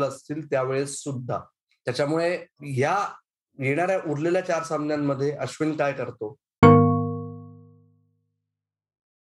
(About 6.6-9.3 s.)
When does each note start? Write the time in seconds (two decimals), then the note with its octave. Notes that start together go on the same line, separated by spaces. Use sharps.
6.63 G#2 D#3 B3 A#4 F5 C#6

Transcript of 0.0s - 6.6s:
असतील त्यावेळेस सुद्धा. त्याच्यामुळे ह्या येणाऱ्या उरलेल्या चार सामन्यांमध्ये अश्विन काय करतो?